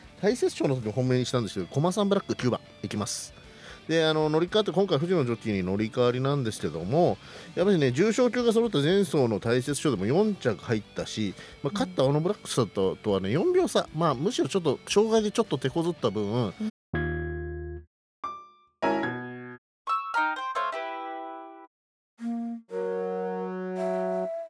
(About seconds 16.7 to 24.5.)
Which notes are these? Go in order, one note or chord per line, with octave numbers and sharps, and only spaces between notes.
D#2 F4 G#6
D6
G#1 C#4 E4 A#4 G#5
B2 G#6
C#6 E6
D#4 G5 A#5 F6
C5 G5
A3 C5 C#5 F5
E4 G4 B4
A#3
F#3 A#4
E5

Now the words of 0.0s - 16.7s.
大雪賞の時に本命にしたんですけどコマさんブラック9番いきます。であの乗り換わって今回藤野ジョッキーに乗り換わりなんですけども やっぱりね重賞級が揃った前走の大雪賞でも4着入ったし、まあ、勝った青のブラックスととはね4秒差、まあ、むしろちょっと障害でちょっと手こずった分、